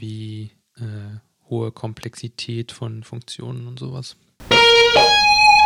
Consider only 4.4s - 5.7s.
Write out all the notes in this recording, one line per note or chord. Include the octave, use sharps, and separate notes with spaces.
A#4
G#5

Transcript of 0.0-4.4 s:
wie äh, hohe Komplexität von Funktionen und sowas.